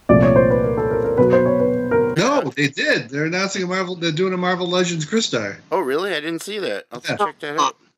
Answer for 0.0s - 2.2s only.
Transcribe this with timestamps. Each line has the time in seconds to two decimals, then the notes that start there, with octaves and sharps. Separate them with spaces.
0.09 C2 A#2 F3 A3 D5
0.22 C#5
0.36 C5
0.50 B4
0.64 A#4
0.77 A4
0.91 A#4
1.04 A#4
1.18 B2 F#3 B3 B4
1.33 C5
1.46 C#5
1.60 B4
1.91 A#4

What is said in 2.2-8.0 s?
No, they did. They're announcing a Marvel. They're doing a Marvel Legends Crystar. oh, really? I didn't see that. I'll Yeah. check that out.